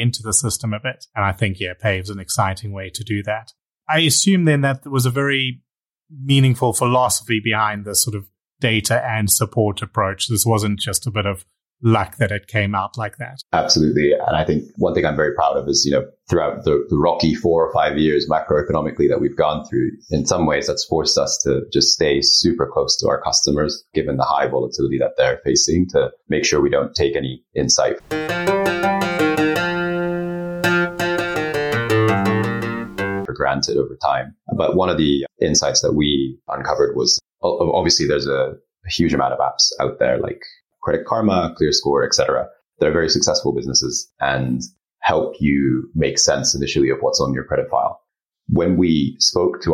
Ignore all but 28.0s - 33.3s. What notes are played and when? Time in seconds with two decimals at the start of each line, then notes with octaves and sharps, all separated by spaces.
28.11 D#3
28.29 F3
28.47 G3
28.66 F3
28.83 G3
29.01 F3
29.19 D#3
29.37 D#3
29.56 F3
30.64 F3
30.99 F3
31.18 F3
31.36 D#3
31.54 D3
31.72 A#2
31.90 A2
32.08 G2
32.25 A2
32.44 A#2
32.62 A#2
32.98 G2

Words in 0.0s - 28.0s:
into the system a bit. And I think, yeah, Pave's an exciting way to do that. I assume then that there was a very meaningful philosophy behind the sort of data and support approach. This wasn't just a bit of luck that it came out like that. Absolutely. And I think one thing I'm very proud of is, you know, throughout the, the rocky four or five years macroeconomically that we've gone through, in some ways that's forced us to just stay super close to our customers, given the high volatility that they're facing to make sure we don't take any insight